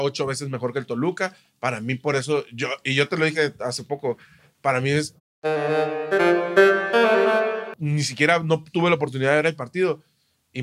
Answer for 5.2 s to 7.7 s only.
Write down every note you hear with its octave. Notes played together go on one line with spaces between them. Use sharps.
D#3
D3
D#3
G3
F3
G3
A#3
A3
G3
A3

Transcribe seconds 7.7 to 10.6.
ni siquiera no tuve la oportunidad de ver el partido. Y